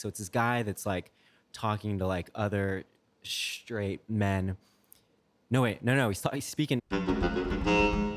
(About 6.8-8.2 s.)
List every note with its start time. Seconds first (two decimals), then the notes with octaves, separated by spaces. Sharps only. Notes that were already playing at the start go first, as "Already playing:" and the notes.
6.91 G2 F#3
7.07 F#2 G#3
7.21 F2 A3
7.35 F#2
7.45 G#3
7.50 G2 G3
7.61 E3
7.65 G#2 F3
7.79 G3
7.93 G#3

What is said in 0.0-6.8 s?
So it's this guy that's like talking to like other straight men. No wait, no no. He's, ta- he's speaking.